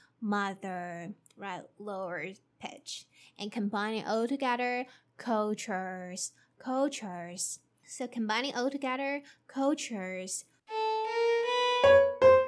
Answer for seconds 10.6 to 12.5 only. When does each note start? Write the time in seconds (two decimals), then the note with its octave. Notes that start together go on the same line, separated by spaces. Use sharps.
10.69 A4
11.06 A#4
11.45 B4
11.84 C#5
12.22 C5